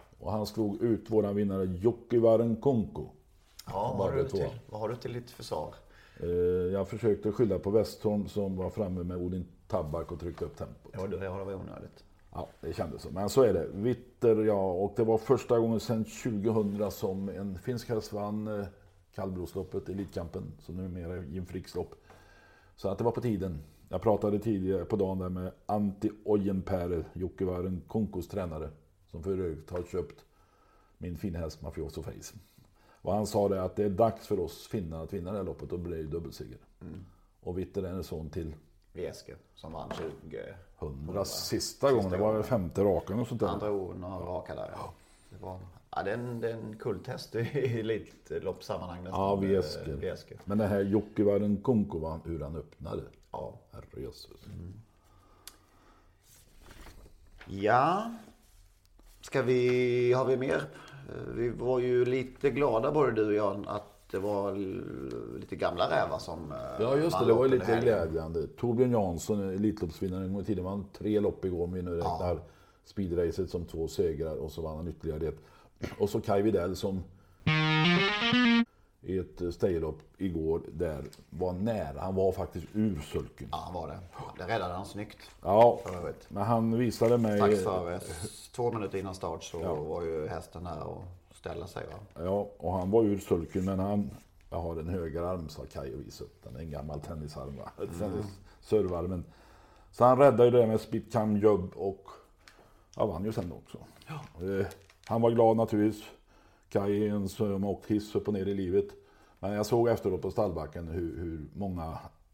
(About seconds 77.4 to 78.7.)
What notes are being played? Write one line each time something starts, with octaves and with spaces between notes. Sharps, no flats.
D#3
F3
G3
G#3
A#3
B3
A#3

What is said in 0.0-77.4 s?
Och han slog ut våran vinnare Jokivaren Konko. Ja, vad har, du till, vad har du till ditt försvar? Eh, Jag försökte skylla på Westholm som var framme med Odin Tabak och tryckte upp tempot. Ja, det har varit onödigt. Ja, det kändes så. Men så är det. Vitter, ja. Och det var första gången sedan 2000 som en finsk häst vann eh, kallblodsloppet, Elitkampen, som numera är Jim Fricks lopp. Så att det var på tiden. Jag pratade tidigare på dagen där med Antti Ojenperä, Jokkivaren Konkos tränare, som för övrigt har köpt min fina häst Mafioso Face. Och han sa det att det är dags för oss finnar att vinna det här loppet och bli dubbelseger. Och Vitter är son till Vieske som vann 20. 100 sista gången. Det var väl femte raken och sånt där. Han drog några raka där. Ja. Det, var, ja, det, är en, det är en kulttest i elitloppssammanhang. Ja, Eh, Vieske. Vieske. Men det här Jokkivaren Konko, hur han öppnade. Ja. Herrejösses. Ja. Ska vi, har vi mer? Eh, Vi var ju lite glada både du och jag att det var lite gamla rävar som eh, Ja just det, det var lite glädjande. Torbjörn Jansson, Elitloppsvinnare en gång i tiden, vann tre lopp igår om vi nu räknar speedracet som två segrar och så vann han ytterligare ett. Och så Kaj Widell som